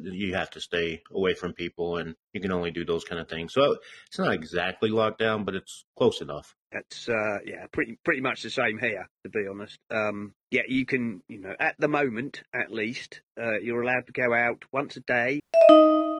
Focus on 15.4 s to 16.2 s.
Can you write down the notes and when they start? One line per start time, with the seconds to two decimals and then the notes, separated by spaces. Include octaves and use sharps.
15.54 E5
15.61 D#5
15.69 D#4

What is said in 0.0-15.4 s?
you have to stay away from people and you can only do those kind of things. So it's not exactly locked down, but it's close enough. That's uh yeah, pretty pretty much the same here, to be honest. Um yeah, you can, you know, at the moment at least, uh you're allowed to go out once a day